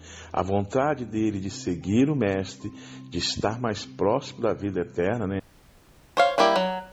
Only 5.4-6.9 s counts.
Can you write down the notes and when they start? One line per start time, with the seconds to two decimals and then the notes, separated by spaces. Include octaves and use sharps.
6.17 C5 C#5 F5
6.38 G3 A#3 E4 G4
6.56 F#3